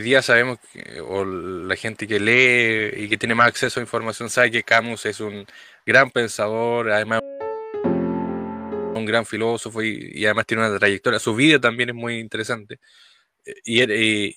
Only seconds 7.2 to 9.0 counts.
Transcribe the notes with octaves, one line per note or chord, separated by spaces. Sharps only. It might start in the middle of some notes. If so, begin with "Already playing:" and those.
Already playing: C#4
A4
G#4
F2 C3 F3 A3 C#4 G4
G4
G#4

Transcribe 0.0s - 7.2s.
día sabemos, o la gente que lee y que tiene más acceso a información sabe que Camus es un gran pensador, además